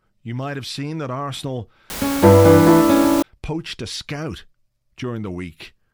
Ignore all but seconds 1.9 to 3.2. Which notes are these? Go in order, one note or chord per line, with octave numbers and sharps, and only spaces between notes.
C#4
G2 E4
E3 D4
A3 E4
C#4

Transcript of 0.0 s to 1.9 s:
you might have seen that Arsenal